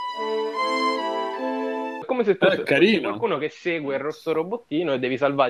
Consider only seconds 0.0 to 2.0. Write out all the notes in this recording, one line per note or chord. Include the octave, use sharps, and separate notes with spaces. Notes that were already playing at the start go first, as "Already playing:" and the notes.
Already playing: B5
A3 D4 A4
A3 C4 E4 A4 C6
A3 E4 G4 B5
C4 E4 A4 A5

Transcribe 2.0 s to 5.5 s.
È come se tu eh, fossi qualcuno che segue il rosso robottino e devi salvare